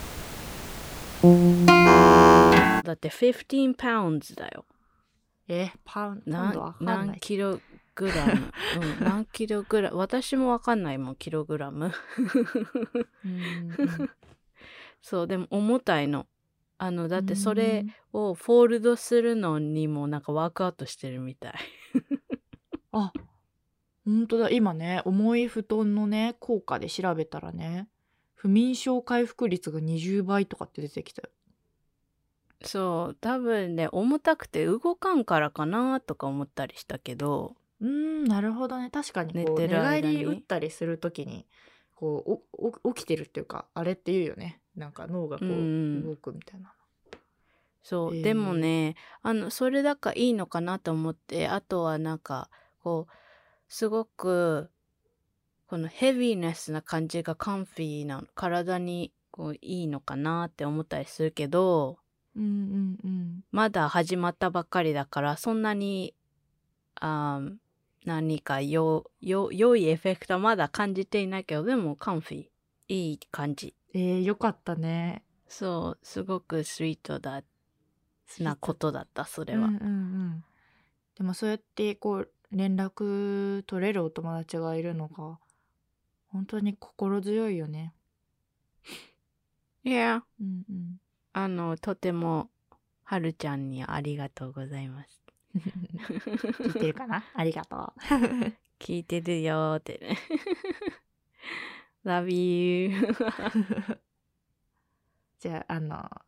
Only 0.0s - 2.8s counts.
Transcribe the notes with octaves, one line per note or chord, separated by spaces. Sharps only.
F3
F4
E2
F#2 A2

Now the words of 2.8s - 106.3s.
だって15 pounds だよ。え、パウン、今度わ何。キログラム？うん、何キログラム？私もわかんないもん、キログラム。そう、でも重たいの。あの、だってそれをフォールドするのにもなんかワークアウトしてるみたい。あ、本当だ。今ね、重い布団のね、効果で調べたらね、不眠症回復率が20倍とかって出てきたよ。そう、多分ね、重たくて動かんからかなとか思ったりしたけど、うーん、なるほどね。確かにこう、寝て寝る間に返り打ったりするときに、こうおお、起きてるっていうか、あれって言うよね。なんか脳がこう、うん動くみたいな。そう、へーでもね、あの、それだからいいのかなと思って、あとはなんか、こう、すごく、このヘビーネスな感じがカンフィーな、体にこういいのかなって思ったりするけど、うんうんうん。まだ始まったばっかりだから、そんなに、あー何かよ、よ、良いエフェクトはまだ感じていないけど、でもカンフィー、いい感じ。えー、よかったね。そう、すごくスイートだ、なことだった、それは。うんうんうん。でもそうやってこう連絡取れるお友達がいるのが本当に心強いよね。いや、うんうん。あの、とても、はるちゃんにありがとうございます。聞いてるかな？ありがとう。聞いてるよーってね。love you. じゃあ、あの、